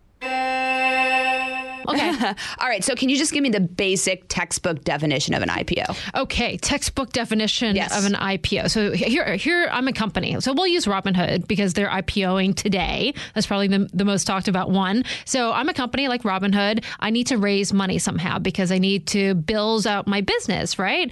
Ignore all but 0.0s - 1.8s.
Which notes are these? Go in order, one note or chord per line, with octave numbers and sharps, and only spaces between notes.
C4 E7